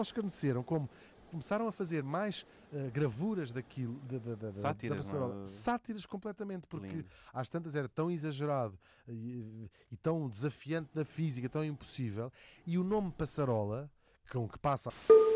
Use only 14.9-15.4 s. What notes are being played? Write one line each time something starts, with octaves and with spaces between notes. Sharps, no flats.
A4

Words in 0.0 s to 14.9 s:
escarneceram, como começaram a fazer mais ah, gravuras daquilo, da, da, da, Sátiras, da passarola. não é? sátiras completamente, porque Lindo. às tantas era tão exagerado e, e tão desafiante na física, tão impossível, e o nome passarola, com que passa